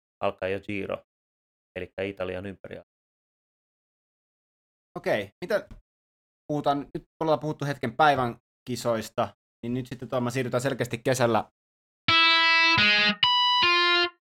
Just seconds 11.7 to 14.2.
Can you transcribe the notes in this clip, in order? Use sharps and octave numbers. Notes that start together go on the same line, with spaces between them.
E4
G#3
B5
F4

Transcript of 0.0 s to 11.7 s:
alkaa jo Giro, eli Italian ympäri. Okei, mitä puhutaan, nyt ollaan puhuttu hetken päivän kisoista, niin nyt sitten tuolla siirrytään selkeästi kesällä,